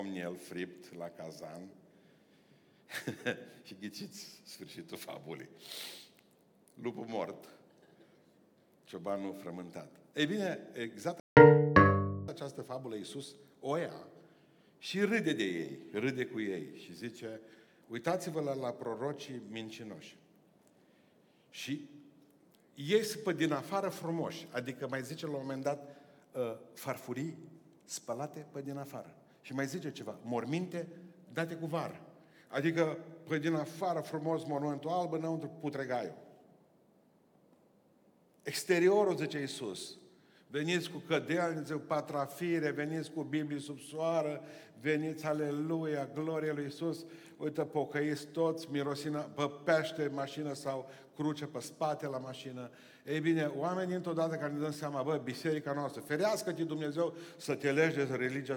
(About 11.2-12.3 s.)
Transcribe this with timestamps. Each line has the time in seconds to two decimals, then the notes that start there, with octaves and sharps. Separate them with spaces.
11.37 D3 A#4
11.76 G2 C#5